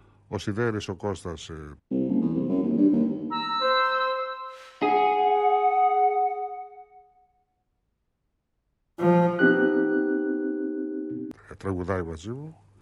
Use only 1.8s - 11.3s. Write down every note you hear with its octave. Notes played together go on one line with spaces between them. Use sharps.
C2
F#1
E2
C2
F#2
D#2
G2
D#2
A#5 E6
C5
G#4 F#5
F3
B3 C4 D#4 G4 F#6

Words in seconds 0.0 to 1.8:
ο Σιδέρης ο Κώστας ε,